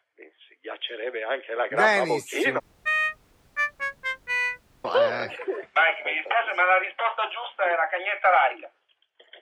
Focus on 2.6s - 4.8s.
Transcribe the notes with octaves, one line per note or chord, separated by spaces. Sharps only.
D#5
D5
C#5
C5
B4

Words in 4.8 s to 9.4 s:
bocchino. eh. Mike, mi dispiace, ma la risposta giusta è la cagnetta laica.